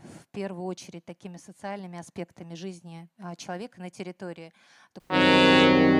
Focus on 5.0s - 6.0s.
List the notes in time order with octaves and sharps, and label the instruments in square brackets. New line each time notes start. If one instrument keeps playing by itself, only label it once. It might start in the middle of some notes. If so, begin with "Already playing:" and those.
[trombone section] F#2 D#3 G3 C4 [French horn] F#3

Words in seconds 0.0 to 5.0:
в первую очередь такими социальными аспектами жизни а, человека на территории, то,